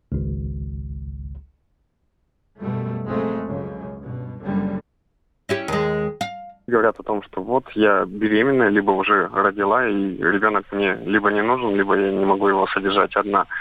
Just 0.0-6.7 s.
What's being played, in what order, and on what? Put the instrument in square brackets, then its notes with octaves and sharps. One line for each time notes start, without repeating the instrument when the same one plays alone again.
[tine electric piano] G#1 C#2
[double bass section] F#2 B2 G3 A3
F#1 F2 G#3 A3
C#2 F#2 C#3
G2 B2
F#1 F#2 D3 G3
[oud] C#4 E4 G4
D#2 G#3
F5